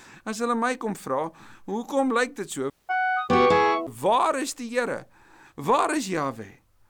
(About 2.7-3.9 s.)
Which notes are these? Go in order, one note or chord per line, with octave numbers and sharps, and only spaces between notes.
F#5
D#6
B3 F#4 G4 C#6
E4 G#4